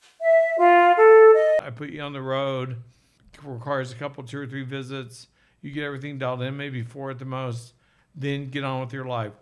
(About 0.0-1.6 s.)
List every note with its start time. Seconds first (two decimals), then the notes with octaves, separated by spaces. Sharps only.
0.20 E5
0.58 F4
0.96 A4
1.34 D#5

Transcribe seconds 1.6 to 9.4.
I put you on the road. It requires a couple, two or three visits. You get everything dialed in, maybe four at the most. Then get on with your life.